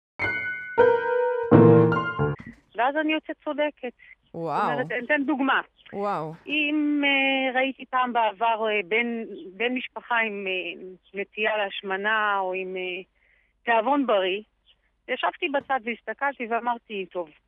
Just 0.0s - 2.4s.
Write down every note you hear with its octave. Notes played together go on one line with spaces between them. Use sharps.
F#6 C7 C#7
A#4 B4 G6
A#2 D#3 E3 A3 A#3
C6 F6
D2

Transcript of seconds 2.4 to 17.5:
ואז אני יוצאת צודקת. זאת וואו, אומרת, אני אתן דוגמה. וואו. אם uh, ראיתי פעם בעבר uh, בן, בן משפחה עם uh, נטייה להשמנה או עם uh, תיאבון בריא, ישבתי בצד והסתכלתי ואמרתי, טוב,